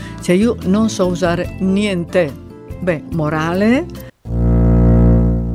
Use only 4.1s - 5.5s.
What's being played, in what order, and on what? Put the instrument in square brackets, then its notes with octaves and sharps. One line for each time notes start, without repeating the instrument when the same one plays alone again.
[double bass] A#1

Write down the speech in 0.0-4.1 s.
Cioè, io non so usare niente. Beh, morale,